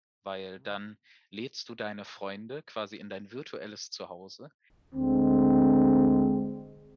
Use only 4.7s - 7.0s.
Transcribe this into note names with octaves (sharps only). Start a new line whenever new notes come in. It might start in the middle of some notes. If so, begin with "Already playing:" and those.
D2 D3 G#3 C4